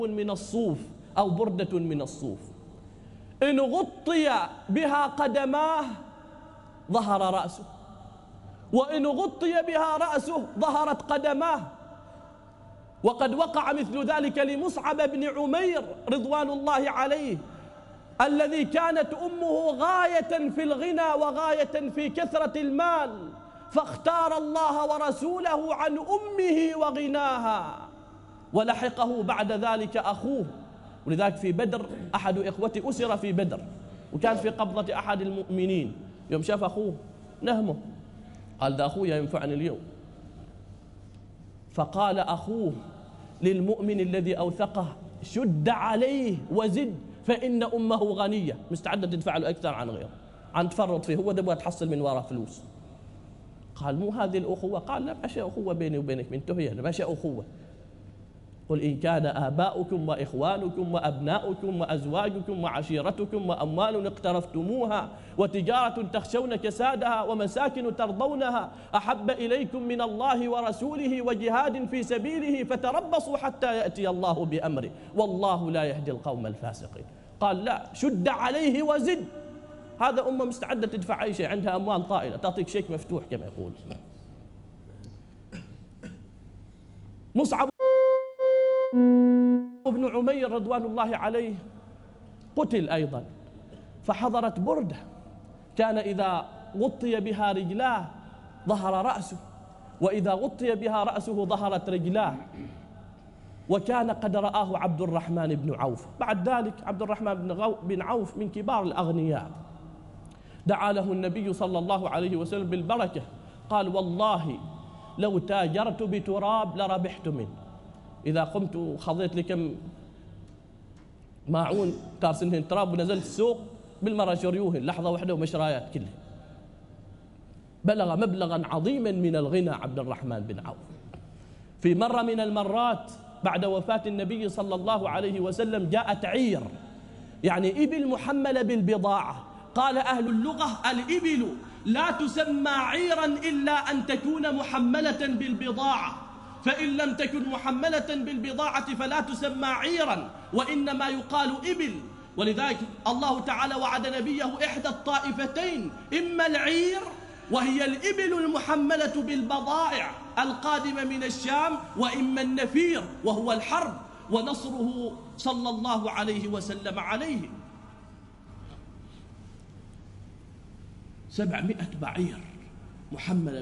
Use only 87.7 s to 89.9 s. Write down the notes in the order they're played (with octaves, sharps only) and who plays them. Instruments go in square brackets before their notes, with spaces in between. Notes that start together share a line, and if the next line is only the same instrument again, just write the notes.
[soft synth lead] C5
C5
B3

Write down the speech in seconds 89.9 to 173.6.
بن عمير رضوان الله عليه قتل أيضا. فحضرت بردة. كان إذا غطي بها رجلاه ظهر رأسه. وإذا غطي بها رأسه ظهرت رجلاه. وكان قد رآه عبد الرحمن بن عوف. بعد ذلك عبد الرحمن بن عوف من كبار الأغنياء. دعا له النبي صلى الله عليه وسلم بالبركة. قال والله لو تاجرت بتراب لربحت منه. إذا قمت وخضيت لي كم ماعون كارسنهن تراب ونزلت السوق بالمرة شريوهن لحظة واحدة ومشرايات كلها. بلغ مبلغا عظيما من الغنى عبد الرحمن بن عوف. في مرة من المرات بعد وفاة النبي صلى الله عليه وسلم جاءت عير. يعني إبل محملة بالبضاعة. قال أهل اللغة الإبل لا تسمى عيرا إلا أن تكون محملة بالبضاعة. فإن لم تكن محملة بالبضاعة فلا تسمى عيرا وإنما يقال إبل. ولذلك الله تعالى وعد نبيه إحدى الطائفتين إما العير وهي الإبل المحملة بالبضائع القادمة من الشام وإما النفير وهو الحرب ونصره صلى الله عليه وسلم عليه. سبعمائة بعير محملة